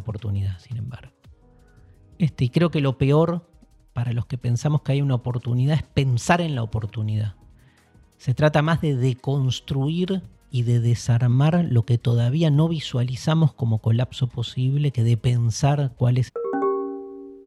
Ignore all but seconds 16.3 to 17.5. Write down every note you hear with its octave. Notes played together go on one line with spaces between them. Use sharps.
A#4
G4
C#4
G4